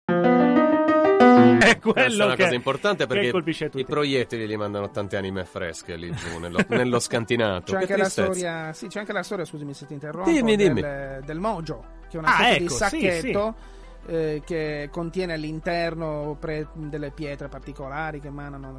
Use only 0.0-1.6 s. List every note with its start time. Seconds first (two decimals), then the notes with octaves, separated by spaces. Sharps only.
0.09 F3
0.24 B3
0.40 D4
0.56 D#4
0.72 D#4
0.88 D#4
1.05 G4
1.20 B3
1.37 A#2